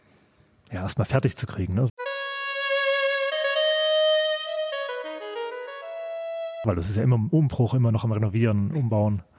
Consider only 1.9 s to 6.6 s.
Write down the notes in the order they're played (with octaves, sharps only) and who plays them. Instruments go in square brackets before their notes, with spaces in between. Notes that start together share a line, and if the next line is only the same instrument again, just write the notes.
[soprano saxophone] B4
C#5
D#5
C#5
D#5
E5
D#5
C#5
B4
D#4
G#4
A#4
B4
C#5
E5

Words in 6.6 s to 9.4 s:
weil das ist ja immer im Umbruch, immer noch am Renovieren, Umbauen.